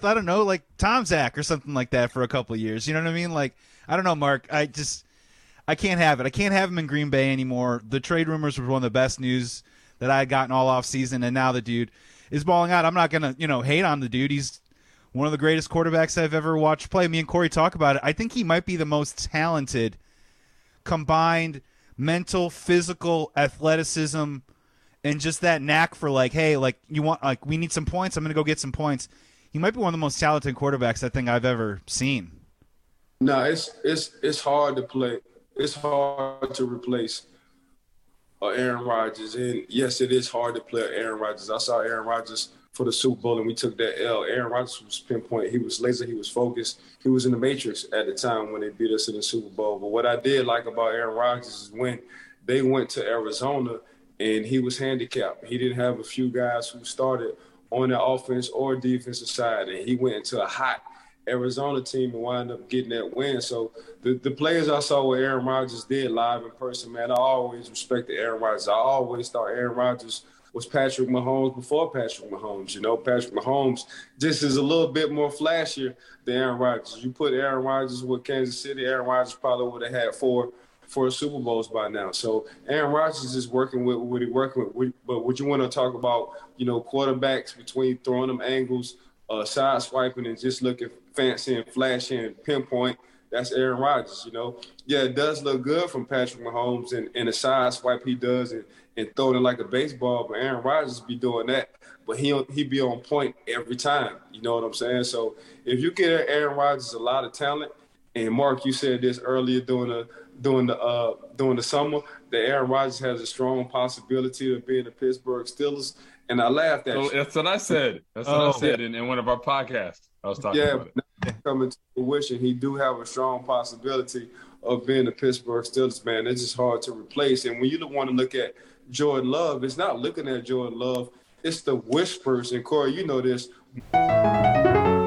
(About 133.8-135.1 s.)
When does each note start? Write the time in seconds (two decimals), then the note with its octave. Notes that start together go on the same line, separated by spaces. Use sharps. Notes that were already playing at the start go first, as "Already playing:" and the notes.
133.93 E3 F#5
134.09 A2 E5
134.24 G#3 G#5
134.34 E5
134.39 B1 F#5
134.55 C#3 D#5
134.65 F#4
134.70 F#2 G#4
134.85 F#3 A4